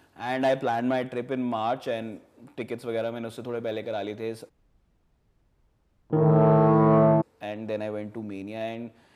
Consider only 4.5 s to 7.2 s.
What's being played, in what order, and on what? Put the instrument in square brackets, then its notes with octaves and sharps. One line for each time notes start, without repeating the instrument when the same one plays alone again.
[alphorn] A2 [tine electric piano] D#3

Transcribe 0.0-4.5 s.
and I plan my trip in March and tickets वगैरह मैंने उससे थोड़े पहले करा लिए थे